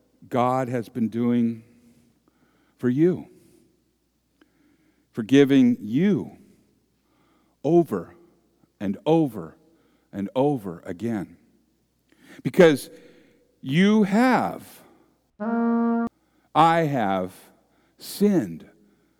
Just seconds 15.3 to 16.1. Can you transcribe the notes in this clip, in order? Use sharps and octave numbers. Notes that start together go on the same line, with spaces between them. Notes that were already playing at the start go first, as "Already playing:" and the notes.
G#3
A#3